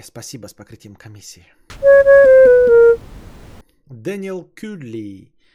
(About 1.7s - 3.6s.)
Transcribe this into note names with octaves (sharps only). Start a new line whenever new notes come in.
C#5
C#5
C5
B4
A#4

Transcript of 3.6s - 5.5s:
Дэниел Кюдли